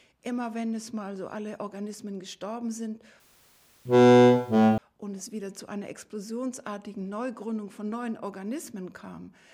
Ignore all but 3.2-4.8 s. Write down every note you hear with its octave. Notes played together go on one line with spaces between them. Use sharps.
B2
A2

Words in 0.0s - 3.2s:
immer wenn es mal so alle Organismen gestorben sind